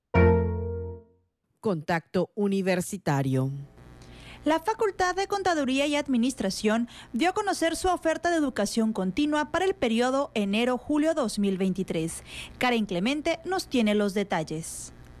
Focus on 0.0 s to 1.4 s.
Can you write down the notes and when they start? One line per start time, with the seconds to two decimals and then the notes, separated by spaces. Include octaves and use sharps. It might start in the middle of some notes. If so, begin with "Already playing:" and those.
0.14 F2 A3 A#4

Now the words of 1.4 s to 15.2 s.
Contacto Universitario. La Facultad de Contaduría y Administración dio a conocer su oferta de educación continua para el periodo enero-julio 2023. Karen Clemente nos tiene los detalles.